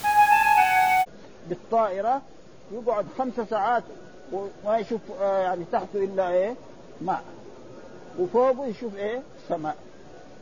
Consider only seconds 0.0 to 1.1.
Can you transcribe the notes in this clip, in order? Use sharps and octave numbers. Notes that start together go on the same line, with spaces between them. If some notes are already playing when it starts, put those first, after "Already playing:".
G#5
G#5
A5
G#5
F#5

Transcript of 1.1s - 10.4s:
بالطائرة يقعد خمسة ساعات وما يشوف يعني تحته إلا إيه؟ ماء. وفوقه يشوف إيه؟ سماء.